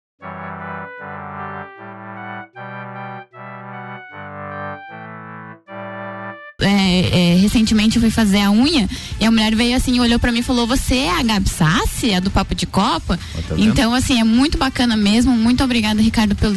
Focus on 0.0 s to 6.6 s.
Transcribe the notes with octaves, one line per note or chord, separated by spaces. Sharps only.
F#2 E3 G3 C#5
B4
F#2 D3 G3
G4
A2 G3
F#5
B2 G3 G5
G5
B2 G3 E5
F#5
G2 D3 G3
G5
A2 E3 A3
A2 G3 D5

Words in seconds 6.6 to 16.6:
é, é, recentemente eu fui fazer a unha e a mulher veio assim, olhou para mim e falou: Você é a Gabi Sassi, a do Papo de Copa? Tá então, assim, é muito bacana mesmo. Muito obrigada, Ricardo, pelo